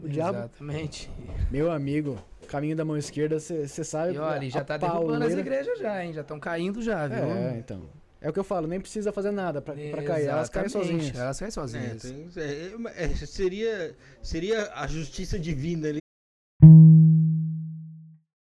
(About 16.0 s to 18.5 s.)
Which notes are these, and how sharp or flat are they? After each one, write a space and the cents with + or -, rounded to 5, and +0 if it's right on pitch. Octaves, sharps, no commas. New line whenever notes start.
D#3 +45